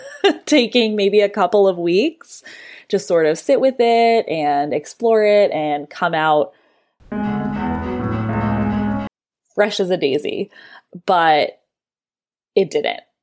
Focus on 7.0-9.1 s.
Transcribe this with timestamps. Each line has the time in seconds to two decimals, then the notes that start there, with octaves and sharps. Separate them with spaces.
7.12 G#3
7.27 D3
7.41 G#3
7.56 E2
7.71 B3
7.85 F#3
7.99 A2
8.14 A2
8.29 C#2
8.43 G#3
8.58 G#3
8.73 G#3
8.87 C#4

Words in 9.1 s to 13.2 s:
fresh as a daisy. But it didn't.